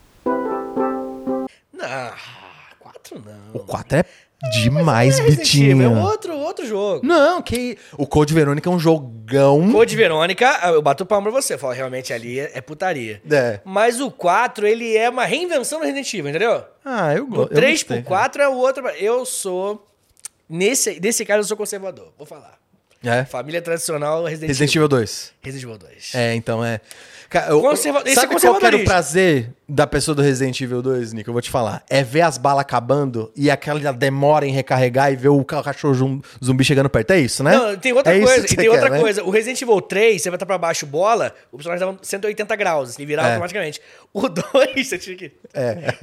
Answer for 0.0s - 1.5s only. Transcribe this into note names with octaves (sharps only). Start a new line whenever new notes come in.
C4 E4 G4 B4
A4
G4
C4 G4 A4
C4 G4